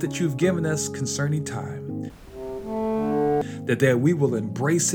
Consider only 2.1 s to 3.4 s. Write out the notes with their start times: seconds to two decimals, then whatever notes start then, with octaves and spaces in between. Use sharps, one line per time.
2.28 C3
2.61 A3
2.94 D3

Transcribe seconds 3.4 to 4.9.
that, that we will embrace